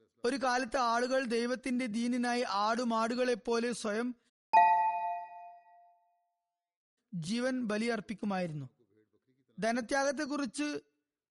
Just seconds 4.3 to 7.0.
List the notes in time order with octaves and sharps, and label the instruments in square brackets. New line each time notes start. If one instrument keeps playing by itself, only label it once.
[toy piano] F5 A5